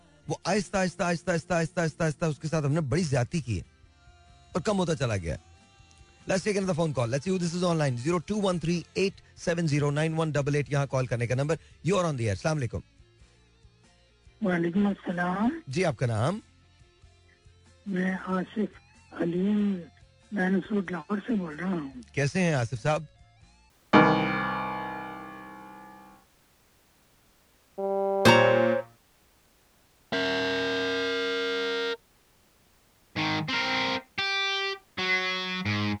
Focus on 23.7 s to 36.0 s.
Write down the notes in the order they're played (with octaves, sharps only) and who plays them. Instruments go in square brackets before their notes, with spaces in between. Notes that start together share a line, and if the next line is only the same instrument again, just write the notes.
[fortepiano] C2 D#3 E3
[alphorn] G3
[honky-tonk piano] A#2 [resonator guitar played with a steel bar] C5 C#5 A#5
[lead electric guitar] A#4 E5
[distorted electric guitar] G#2 D#3
C4 A#4
G4
F#3
G#2